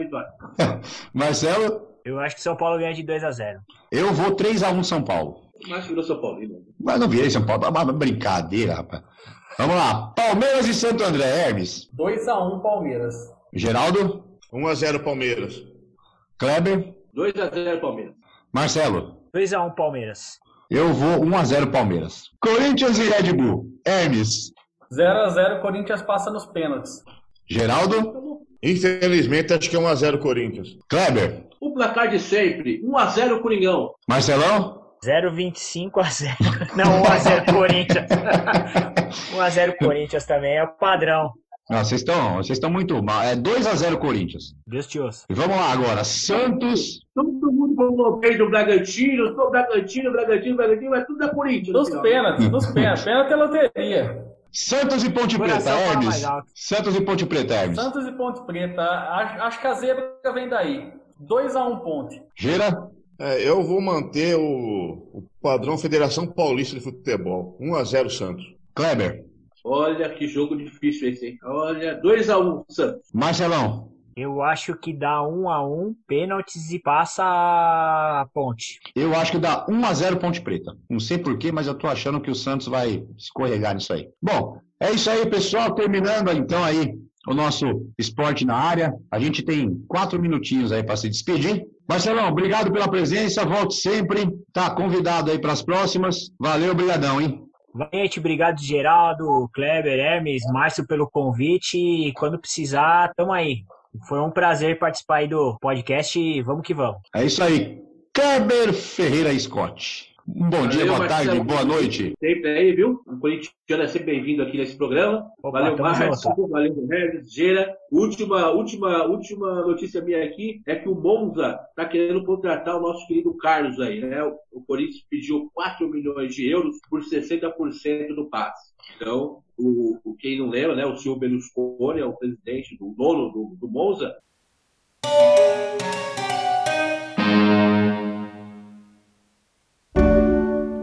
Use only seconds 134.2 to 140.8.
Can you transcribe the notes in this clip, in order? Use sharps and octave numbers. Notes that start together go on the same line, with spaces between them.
D4
B3
G#3
F#3
C#5
G4
F#5
D#4
G#3 D#4 C5
A3 D4 F4 F#4 D5